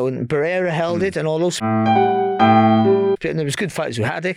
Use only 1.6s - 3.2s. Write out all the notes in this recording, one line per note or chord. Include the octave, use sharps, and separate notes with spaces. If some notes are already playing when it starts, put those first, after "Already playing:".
Already playing: A2
G5
G3 F#5
A2 G5
G3